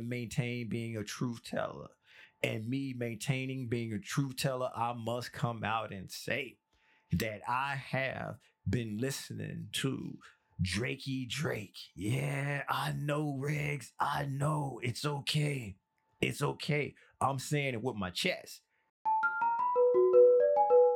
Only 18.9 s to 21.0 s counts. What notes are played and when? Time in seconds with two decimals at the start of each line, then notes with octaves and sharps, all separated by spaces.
19.05 A5
19.23 F6
19.41 A#5
19.59 B5
19.76 B4
19.94 F#4
20.13 B4
20.40 D5
20.56 G#5
20.70 B4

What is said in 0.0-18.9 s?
maintain being a truth teller. And me maintaining being a truth teller, I must come out and say that I have been listening to Drakey Drake. Yeah, I know, Regs. I know. It's okay. It's okay. I'm saying it with my chest.